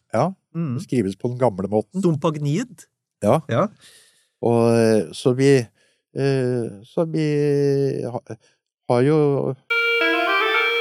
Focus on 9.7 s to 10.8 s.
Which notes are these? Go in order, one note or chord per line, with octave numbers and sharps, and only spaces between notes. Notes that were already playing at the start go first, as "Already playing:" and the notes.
Already playing: A#4
E4
F4
G4
A4
A#4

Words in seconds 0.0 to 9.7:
Ja, Mm. det skrives på den gamle måten. Dumpagnid? Ja. Ja. Og eh, så vi Så vi har jo